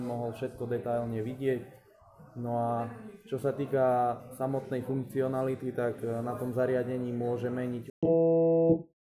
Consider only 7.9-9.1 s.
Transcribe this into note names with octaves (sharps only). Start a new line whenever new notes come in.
E3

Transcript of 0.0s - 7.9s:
mohol všetko detailne vidieť. No a čo sa týka samotnej funkcionality, tak na tom zariadení môže meniť